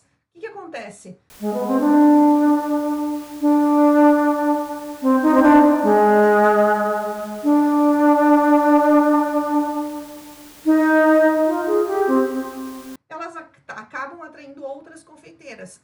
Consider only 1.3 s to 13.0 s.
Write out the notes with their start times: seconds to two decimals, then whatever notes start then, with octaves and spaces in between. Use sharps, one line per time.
1.40 G#3
1.54 B3
1.67 C4
1.80 D4
3.41 D4
5.02 C4
5.23 D#4
5.34 C4
5.43 D4
5.83 G#3
7.44 D4
10.66 D#4
11.47 F4
11.67 G#4
11.87 G4
12.08 C4